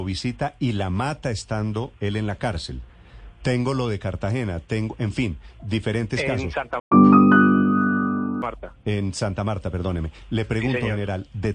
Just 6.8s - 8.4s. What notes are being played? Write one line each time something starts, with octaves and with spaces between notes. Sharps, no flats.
G2 D3 G3 B3 D6
D#6
F#6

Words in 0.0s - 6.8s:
visita y la mata estando él en la cárcel. Tengo lo de Cartagena, tengo, en fin, diferentes casos. En Santa